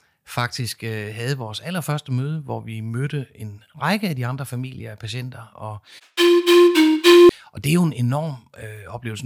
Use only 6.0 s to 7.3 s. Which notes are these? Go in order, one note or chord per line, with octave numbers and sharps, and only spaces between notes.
F4
F4
D#4
F4